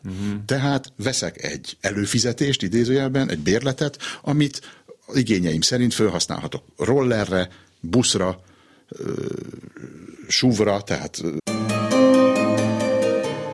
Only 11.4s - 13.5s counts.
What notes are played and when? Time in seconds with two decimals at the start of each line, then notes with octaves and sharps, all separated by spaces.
11.47 A2 D5
11.69 A3 D#5
11.91 C4 D5
12.14 D#4 D#5
12.36 A2 D#5
12.57 A3 D5
12.80 C4 D5
13.02 D#4 A#4
13.23 D3 A4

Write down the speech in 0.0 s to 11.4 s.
Uh-huh. Tehát veszek egy előfizetést, idézőjelben, egy bérletet, amit igényeim szerint felhasználhatok rollerre, buszra, súvra, tehát